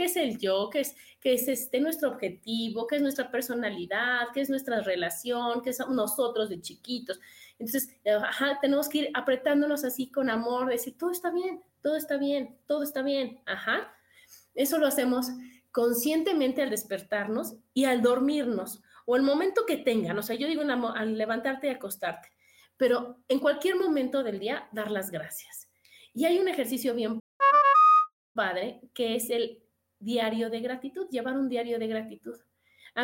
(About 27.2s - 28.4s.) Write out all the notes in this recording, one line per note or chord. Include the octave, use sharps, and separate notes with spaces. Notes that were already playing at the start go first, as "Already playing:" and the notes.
C#5
D5
C#5
D#6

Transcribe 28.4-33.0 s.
padre que es el diario de gratitud, llevar un diario de gratitud. A